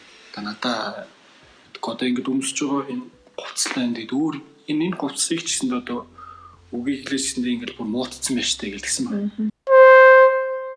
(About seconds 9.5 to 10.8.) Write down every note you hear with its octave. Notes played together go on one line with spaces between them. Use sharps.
C5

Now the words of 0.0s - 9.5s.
Та надаа одоо ингэ өмсөж байгаа энэ говцлаа энэ өөр энэ энэ говцыг ч гэсэн одоо үгийг хэлээсэндээ ингээл бүр муутцсан байж тээ гэлсэн байна.